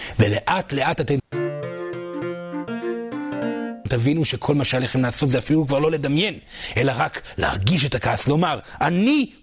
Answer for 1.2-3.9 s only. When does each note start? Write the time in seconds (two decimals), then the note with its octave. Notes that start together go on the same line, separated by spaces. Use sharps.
1.32 D3 F4
1.63 F3
1.78 F4
1.93 F3
2.13 D4
2.22 F3 F4
2.52 D4
2.68 A#3
2.82 F4
3.12 C4 D4
3.32 G3
3.42 A#3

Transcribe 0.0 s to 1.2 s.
ולאט לאט אתם